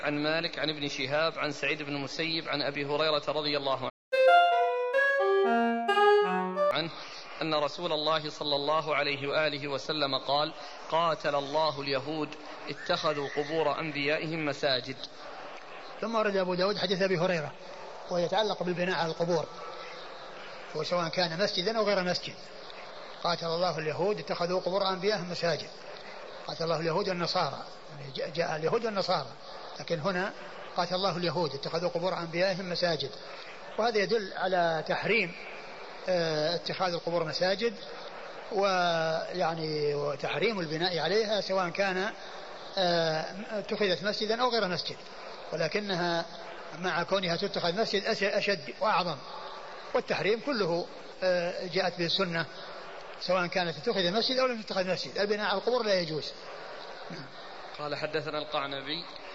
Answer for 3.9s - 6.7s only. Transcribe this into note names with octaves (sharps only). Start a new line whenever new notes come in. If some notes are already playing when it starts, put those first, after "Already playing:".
C5
F5
B4
C#5
G4
A#3
G#4
F#3
D5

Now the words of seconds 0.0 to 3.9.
عن مالك عن ابن شهاب عن سعيد بن المسيب عن أبي هريرة رضي الله